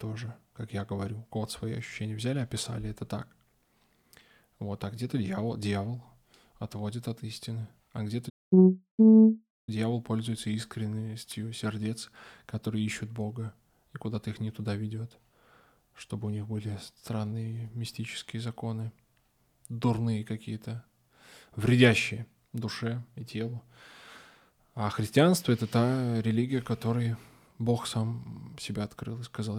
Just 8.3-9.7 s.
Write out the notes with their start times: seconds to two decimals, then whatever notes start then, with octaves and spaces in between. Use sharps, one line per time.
8.53 F#3
8.99 A3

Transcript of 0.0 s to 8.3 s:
тоже, как я говорю. Кого-то свои ощущения взяли, описали это так. Вот, а где-то дьявол, дьявол отводит от истины, а где-то